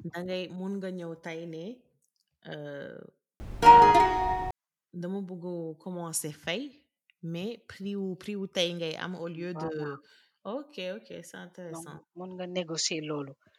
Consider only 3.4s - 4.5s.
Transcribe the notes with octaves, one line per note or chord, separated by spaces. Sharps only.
G#2 D#3 F#3 A#3 A#4
G#4
F4
F#4